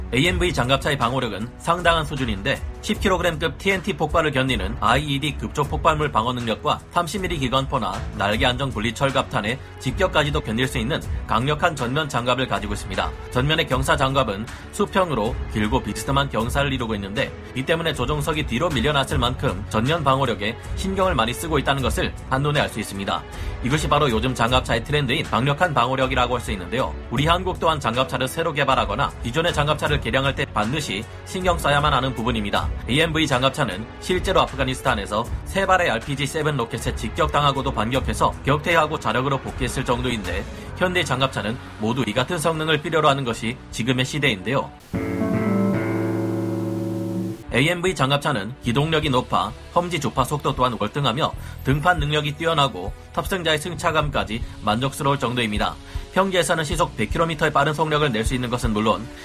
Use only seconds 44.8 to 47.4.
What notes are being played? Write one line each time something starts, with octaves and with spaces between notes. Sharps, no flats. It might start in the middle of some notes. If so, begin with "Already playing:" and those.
F#2 A2
A3
A2 C3
G3
A2 C3 F#3